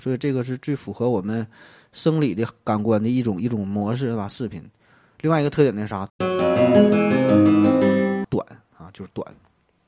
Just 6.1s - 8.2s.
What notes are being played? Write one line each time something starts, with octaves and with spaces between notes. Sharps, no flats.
F#3
F2
B2
G#3
E3
C3
G#2
E3
C4
G3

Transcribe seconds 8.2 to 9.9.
短啊，就是短。